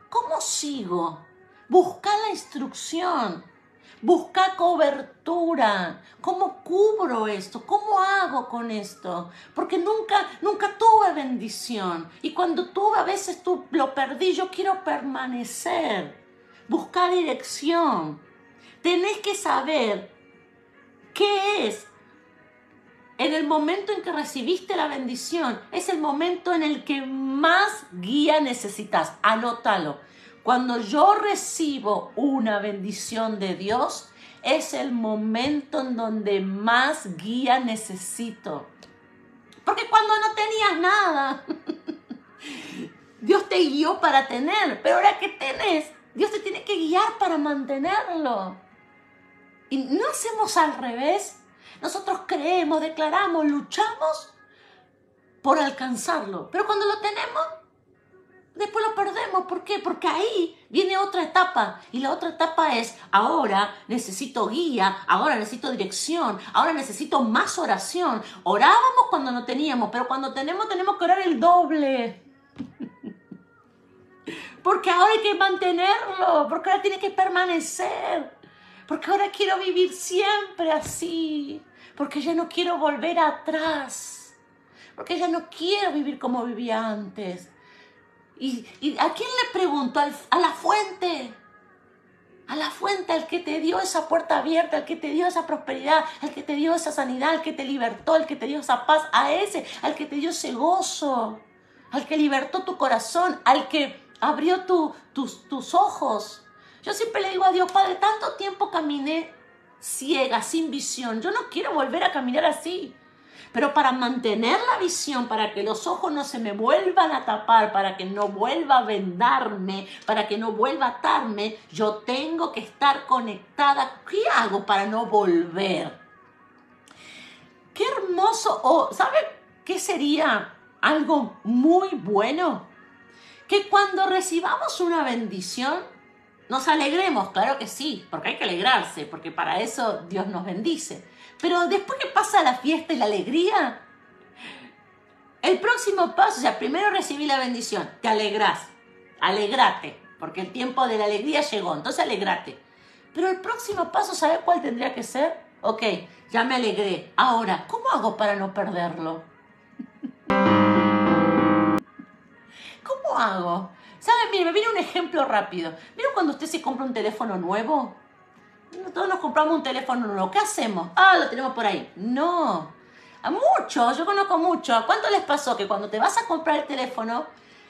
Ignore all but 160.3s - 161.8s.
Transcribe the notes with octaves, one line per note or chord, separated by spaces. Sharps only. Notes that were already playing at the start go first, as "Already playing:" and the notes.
Already playing: G3 C4
G#2
G#2
E3 C4
G#2